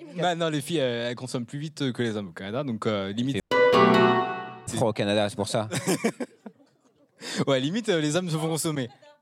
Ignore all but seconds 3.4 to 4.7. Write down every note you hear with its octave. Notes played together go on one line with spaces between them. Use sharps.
B4
B2 F#3 A3 G4
F#4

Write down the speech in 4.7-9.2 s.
C'est froid au Canada, c'est pour ça. ouais, limite, euh, les hommes se font consommer.